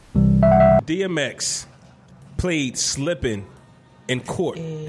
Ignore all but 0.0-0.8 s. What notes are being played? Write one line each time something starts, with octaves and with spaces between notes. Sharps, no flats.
C2 C3 E3 G3
E5
F#5
E5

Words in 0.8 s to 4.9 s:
DMX played slipping in court. Eh.